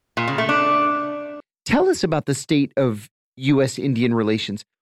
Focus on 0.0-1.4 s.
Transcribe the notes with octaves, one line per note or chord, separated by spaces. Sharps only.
A#2
C#3
A3
D4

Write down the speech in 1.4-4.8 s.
Tell us about the state of U.S. Indian relations.